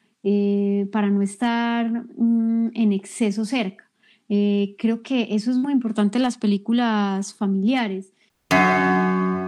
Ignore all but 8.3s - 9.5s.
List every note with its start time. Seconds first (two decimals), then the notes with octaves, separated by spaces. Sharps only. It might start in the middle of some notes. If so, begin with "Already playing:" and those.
8.51 F#2